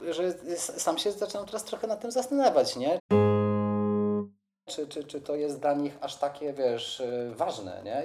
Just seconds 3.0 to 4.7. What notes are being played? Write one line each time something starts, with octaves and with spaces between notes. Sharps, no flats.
G#2 G#3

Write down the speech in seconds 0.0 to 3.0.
że sam się zaczynam teraz trochę nad tym zastanawiać, nie?